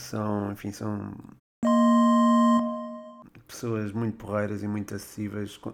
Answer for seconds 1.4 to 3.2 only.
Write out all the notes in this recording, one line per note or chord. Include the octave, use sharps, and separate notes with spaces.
A#3 D#5 C6